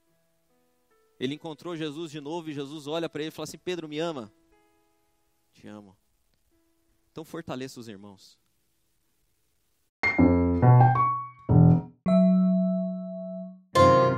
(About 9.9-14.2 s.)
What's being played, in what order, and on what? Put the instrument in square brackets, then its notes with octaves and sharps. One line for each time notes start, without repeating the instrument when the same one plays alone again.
[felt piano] C7
F2
B2
G5
C#6
E1
[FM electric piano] F#3 E5
[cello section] F#2 C3 D#3 [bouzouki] F4 [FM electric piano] C5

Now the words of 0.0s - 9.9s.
Ele encontrou Jesus de novo e Jesus olha para ele e fala assim: Pedro, me ama? Te amo. Então fortaleça os irmãos.